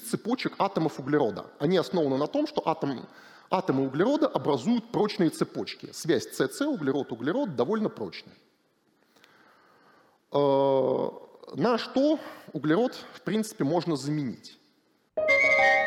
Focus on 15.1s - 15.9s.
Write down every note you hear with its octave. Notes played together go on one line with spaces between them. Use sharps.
D#5
C#5 C7
D#5 C#7
C7
G5 A#6